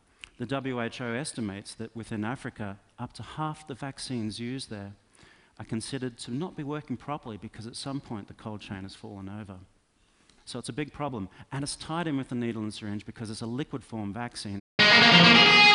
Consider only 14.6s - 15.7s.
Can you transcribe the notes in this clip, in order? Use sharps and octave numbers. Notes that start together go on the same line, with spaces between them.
G#3
A#3
A#3
F3
A#3
G#4
G#4